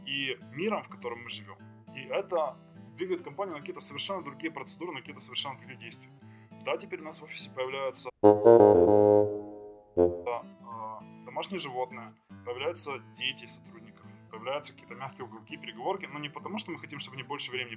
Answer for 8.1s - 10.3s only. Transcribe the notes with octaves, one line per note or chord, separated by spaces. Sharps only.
G#2
A#2
G#2
F2
G#2
F2